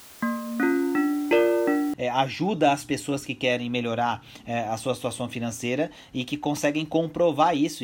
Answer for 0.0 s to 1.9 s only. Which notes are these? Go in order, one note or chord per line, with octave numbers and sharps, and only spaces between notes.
A#3
C#4 F4
D4
F4 A#4 D5
D4